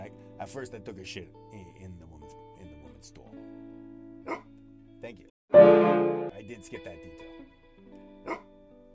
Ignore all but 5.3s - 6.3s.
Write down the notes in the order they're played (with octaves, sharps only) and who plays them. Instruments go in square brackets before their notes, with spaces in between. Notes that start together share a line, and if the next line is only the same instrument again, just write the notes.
[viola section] D3 F3 G#3 [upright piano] D5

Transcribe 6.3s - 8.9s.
I did skip that detail.